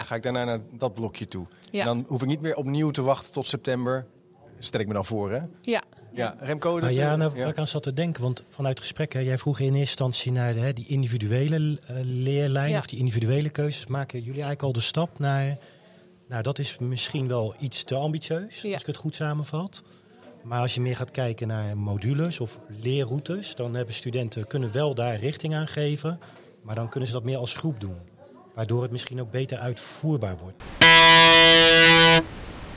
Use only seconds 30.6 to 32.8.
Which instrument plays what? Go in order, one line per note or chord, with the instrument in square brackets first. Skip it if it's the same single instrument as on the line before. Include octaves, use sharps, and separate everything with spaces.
[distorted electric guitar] E4 B4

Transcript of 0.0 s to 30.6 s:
Dan ga ik daarna naar dat blokje toe. En dan hoef ik niet meer opnieuw te wachten tot september. Stel ik me dan voor, hè? Ja. Ja, Remco. Nou ja, nou, waar ik aan zat te denken, want vanuit het gesprek, hè, jij vroeg in eerste instantie naar de, hè, die individuele uh, leerlijn of die individuele keuzes. Maken jullie eigenlijk al de stap naar nou, dat is misschien wel iets te ambitieus, ja. als ik het goed samenvat. Maar als je meer gaat kijken naar modules of leerroutes, dan hebben studenten kunnen wel daar richting aan geven. Maar dan kunnen ze dat meer als groep doen. Waardoor het misschien ook beter uitvoerbaar wordt.